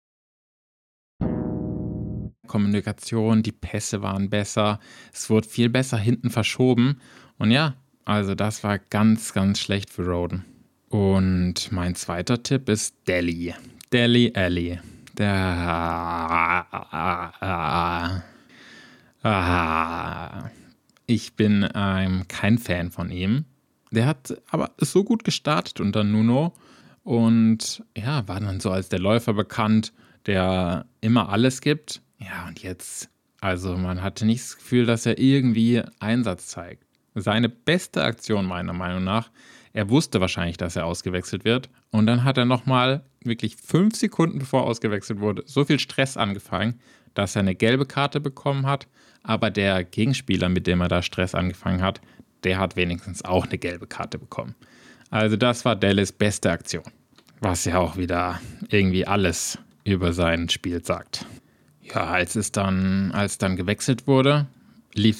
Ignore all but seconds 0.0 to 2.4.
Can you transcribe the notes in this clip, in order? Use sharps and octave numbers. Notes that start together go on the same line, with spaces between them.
A#1 D#2 G#2 B2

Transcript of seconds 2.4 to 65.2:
Kommunikation, die Pässe waren besser, es wurde viel besser hinten verschoben. Und ja, also das war ganz, ganz schlecht für Roden. Und mein zweiter Tipp ist Delhi. Delhi Alley. Der. Ich bin ähm, kein Fan von ihm. Der hat aber so gut gestartet unter Nuno und ja, war dann so als der Läufer bekannt, der immer alles gibt. Ja, und jetzt, also man hatte nicht das Gefühl, dass er irgendwie Einsatz zeigt. Seine beste Aktion meiner Meinung nach, er wusste wahrscheinlich, dass er ausgewechselt wird. Und dann hat er nochmal wirklich fünf Sekunden bevor er ausgewechselt wurde, so viel Stress angefangen, dass er eine gelbe Karte bekommen hat. Aber der Gegenspieler, mit dem er da Stress angefangen hat, der hat wenigstens auch eine gelbe Karte bekommen. Also das war Dallas beste Aktion. Was ja auch wieder irgendwie alles über sein Spiel sagt. Ja, als es dann, als dann gewechselt wurde, lief